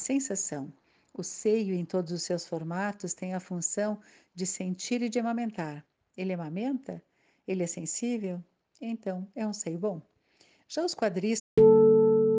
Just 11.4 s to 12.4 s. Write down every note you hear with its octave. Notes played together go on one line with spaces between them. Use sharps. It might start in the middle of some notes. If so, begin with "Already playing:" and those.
D3 G3 A#3 A4